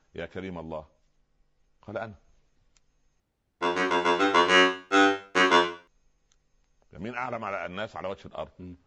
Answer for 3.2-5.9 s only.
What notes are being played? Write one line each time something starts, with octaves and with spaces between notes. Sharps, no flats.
F2
F#2
F2
F2
G2
F2
F#2
G2
F#2
F2